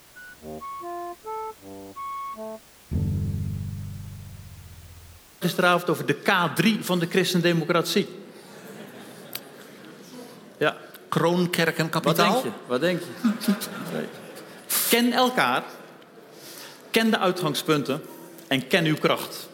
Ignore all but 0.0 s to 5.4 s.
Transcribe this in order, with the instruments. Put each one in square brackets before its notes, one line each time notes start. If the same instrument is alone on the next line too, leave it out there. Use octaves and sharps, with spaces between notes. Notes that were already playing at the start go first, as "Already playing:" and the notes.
[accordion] F#6
D#2
C#6
F4
A4
G2
C#6
A3
[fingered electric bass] E1 E2 G2 D3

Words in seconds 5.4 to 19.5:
gisteravond over de K3 van de christendemocratie. Ja. Kroon, kerk en kapitaal? Wat denk je? Wat denk je? ken elkaar, ken de uitgangspunten en ken uw kracht.